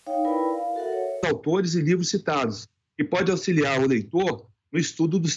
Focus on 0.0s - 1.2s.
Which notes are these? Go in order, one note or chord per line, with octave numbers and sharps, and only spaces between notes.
D#4 C#5 F5 G5
E4 A#4 B4 D5 G5 B5
F5
F#4 A4 A#4 E5 F#5
C#5